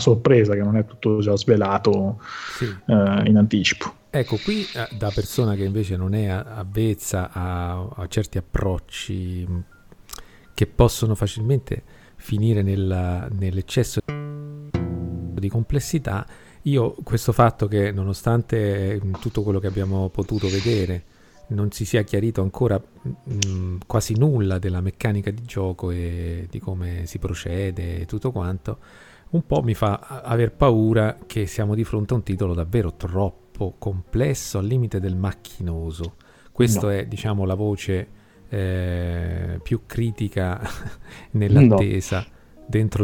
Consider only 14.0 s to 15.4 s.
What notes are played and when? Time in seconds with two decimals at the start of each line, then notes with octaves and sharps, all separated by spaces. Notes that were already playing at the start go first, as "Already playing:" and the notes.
14.08 D3
14.74 F2 A#2 E3